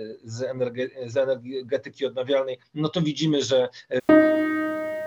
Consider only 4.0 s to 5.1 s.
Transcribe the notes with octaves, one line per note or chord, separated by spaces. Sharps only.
D#4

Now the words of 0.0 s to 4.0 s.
z, energe, z energetyki odnawialnej, no to widzimy, że e,